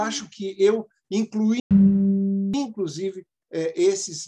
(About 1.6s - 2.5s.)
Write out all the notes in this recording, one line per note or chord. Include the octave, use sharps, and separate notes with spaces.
G3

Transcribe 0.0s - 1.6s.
acho que eu incluí